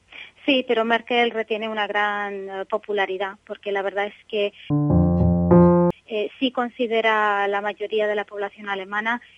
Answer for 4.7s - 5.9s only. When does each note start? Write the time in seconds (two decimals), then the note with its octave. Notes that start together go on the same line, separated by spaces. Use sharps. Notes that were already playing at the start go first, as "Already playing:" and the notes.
Already playing: D3
4.90 F2
5.20 F2
5.51 F3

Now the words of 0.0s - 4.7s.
Sí, pero Merkel retiene una gran eh, popularidad porque la verdad es que